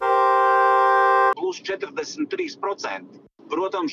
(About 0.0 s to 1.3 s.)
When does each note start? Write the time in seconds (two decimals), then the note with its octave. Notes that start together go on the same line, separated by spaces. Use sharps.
0.01 G4 A#4 C5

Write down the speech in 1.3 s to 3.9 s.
plus 43%. Protams,